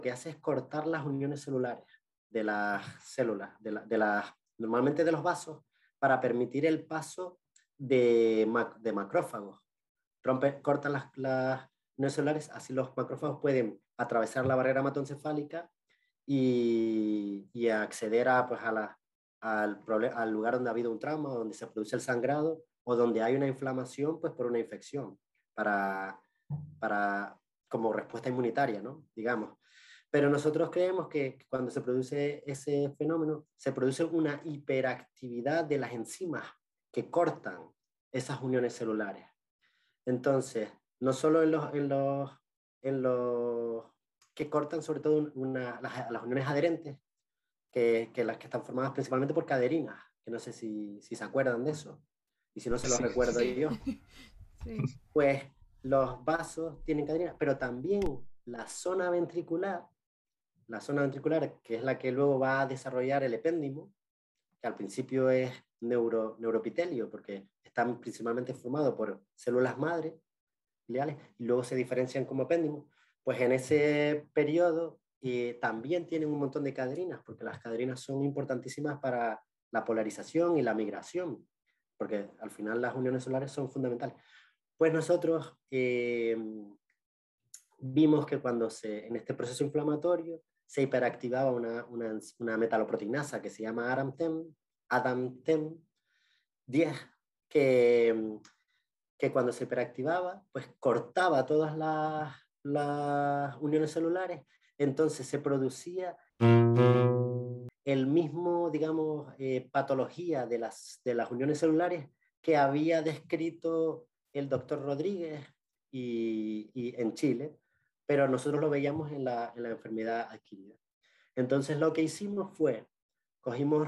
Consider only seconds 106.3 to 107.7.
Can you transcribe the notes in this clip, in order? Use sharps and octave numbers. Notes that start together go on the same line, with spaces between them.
A#2
B2